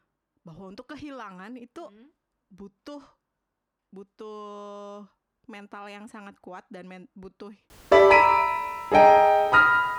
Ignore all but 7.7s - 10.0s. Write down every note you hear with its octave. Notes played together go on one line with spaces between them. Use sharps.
G4 A4 D5 E5 B5
A#5 B5 E6 B6 D7 D#7
G#4 A4 D#5 G5 A#5
B5 D#6 F6 A#6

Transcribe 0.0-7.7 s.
bahwa untuk kehilangan itu Hmm. butuh butuh mental yang sangat kuat dan men- butuh